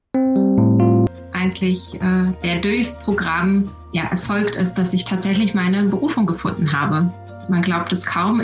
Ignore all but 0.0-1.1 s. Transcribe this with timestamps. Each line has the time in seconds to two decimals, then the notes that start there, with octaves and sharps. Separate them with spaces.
0.15 C4
0.36 G3
0.58 A2
0.80 F4